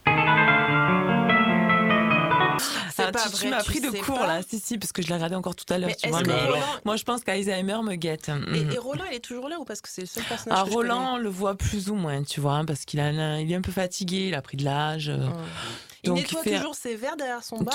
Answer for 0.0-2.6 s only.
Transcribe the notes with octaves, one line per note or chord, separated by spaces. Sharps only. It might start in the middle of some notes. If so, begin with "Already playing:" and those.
D#3 G#4
A4
A3 B4
C5
D3 F5
D3
F#3
A#3
A3 E5
F3
A3 E5
E3 D#5
D3 D#5
D3 B4
F#4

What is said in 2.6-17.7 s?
C'est Ah, pas tu, tu vrai, m'as pris de court pas là, si si, parce que je l'ai regardé encore tout à l'heure. Mais vois, mais Roland- moi je pense qu'Alzheimer me guette. Et, et Roland, il est toujours là ou parce que c'est le seul personnage Ah, que je Roland, on le voit plus ou moins, tu vois, hein, parce qu'il a, il est un peu fatigué, il a pris de l'âge. euh, Il donc nettoie fait- toujours ses verres derrière son bar.